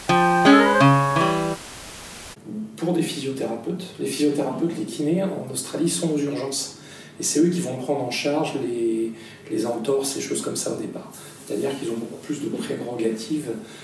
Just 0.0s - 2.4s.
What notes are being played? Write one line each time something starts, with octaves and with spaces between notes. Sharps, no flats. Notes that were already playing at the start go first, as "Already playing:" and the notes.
F3 G5
G#3 C#4
A4
A#4
B4
C5
C#3 C#5
E3 G3